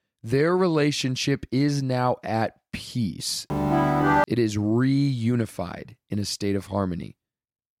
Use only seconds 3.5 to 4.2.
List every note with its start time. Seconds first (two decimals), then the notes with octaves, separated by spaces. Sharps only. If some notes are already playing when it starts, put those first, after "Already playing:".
Already playing: D2 D3 G3
3.70 B3 E4
4.02 E3 G3 D4 G4